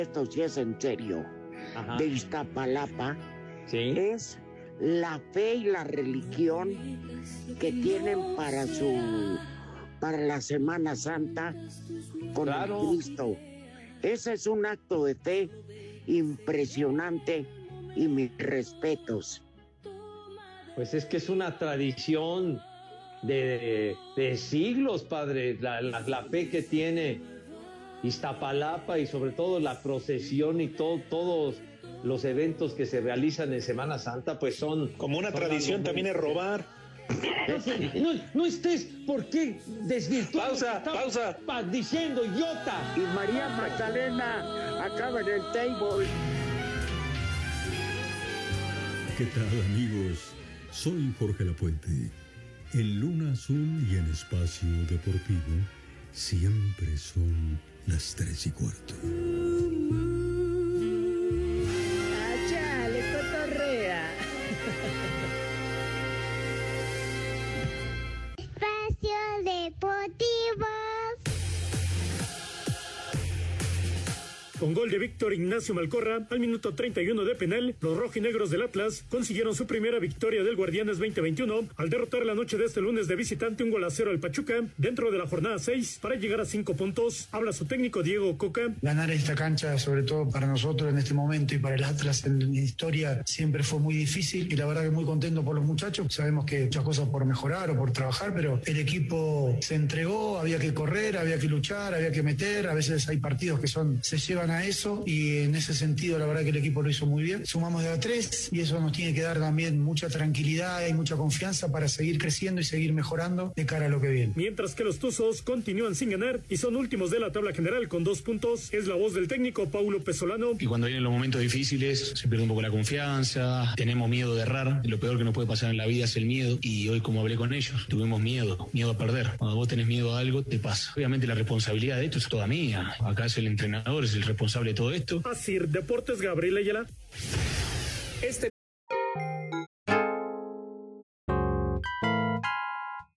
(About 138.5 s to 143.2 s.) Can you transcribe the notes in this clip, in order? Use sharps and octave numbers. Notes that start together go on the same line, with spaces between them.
G4 A#4 C5 A#5
D#3 G5 C7
E4 G#5 F6
G#3 C4 F4 G#4 A4
C#2 F#2 F#3 F#4 G#4 C5
B5 G6
A2 E3 A3 A#4 F5 B5
G#5 B5 C6 F6